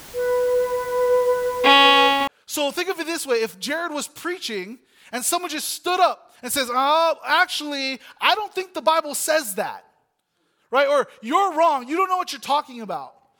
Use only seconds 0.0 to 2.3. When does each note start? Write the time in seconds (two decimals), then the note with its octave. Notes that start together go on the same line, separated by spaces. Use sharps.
0.13 B4
1.64 C#4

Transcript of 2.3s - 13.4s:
So think of it this way if Jared was preaching and someone just stood up and says, Oh, actually, I don't think the Bible says that, right? Or you're wrong, you don't know what you're talking about.